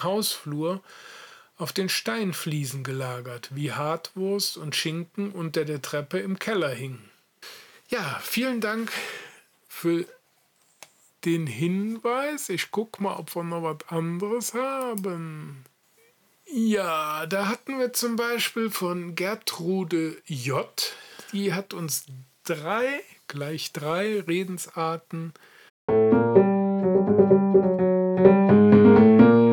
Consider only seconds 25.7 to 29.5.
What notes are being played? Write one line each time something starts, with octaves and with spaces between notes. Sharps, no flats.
A2 A3
A#2 A#3
G3
F#3
G3
G#2 G#3
G3
G3
G3
F#3
F#3
F#3
G3
G#2 G#3
G#2 G#3
A#3
A2 A3
A#2 A#3